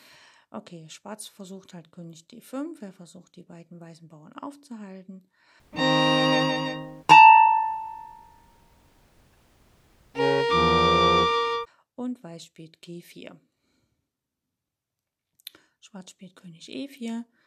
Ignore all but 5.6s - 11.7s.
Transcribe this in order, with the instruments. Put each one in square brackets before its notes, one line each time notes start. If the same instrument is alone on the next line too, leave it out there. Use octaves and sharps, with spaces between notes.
[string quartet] D#3 C4 A#5
[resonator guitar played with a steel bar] A5 A#5
[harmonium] C#3 C#4 [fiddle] A#4
[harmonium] E2 F3 [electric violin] D6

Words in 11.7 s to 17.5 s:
und Weiß spielt G4. Schwarz spielt König E4,